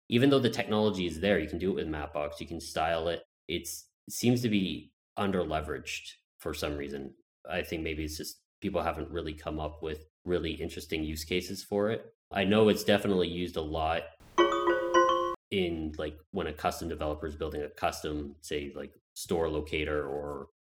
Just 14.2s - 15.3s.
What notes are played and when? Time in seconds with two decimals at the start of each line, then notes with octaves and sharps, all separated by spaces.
14.38 F4 G#4 C#5 C#6
14.52 D#6
14.67 F4 C5
14.94 F4 C5 C6
15.09 C#6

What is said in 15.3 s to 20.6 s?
in like when a custom developer is building a custom, say like store locator or